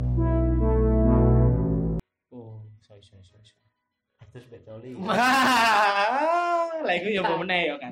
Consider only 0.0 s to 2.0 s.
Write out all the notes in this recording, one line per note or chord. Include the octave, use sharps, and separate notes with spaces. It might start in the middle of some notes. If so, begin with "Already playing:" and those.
Already playing: B1
E4
A3
B2
A1